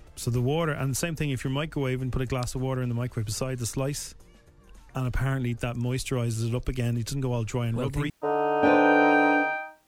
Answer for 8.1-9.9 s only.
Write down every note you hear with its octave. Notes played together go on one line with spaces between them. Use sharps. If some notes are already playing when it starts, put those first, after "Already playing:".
D3 D#4
D4 B4 C5 G5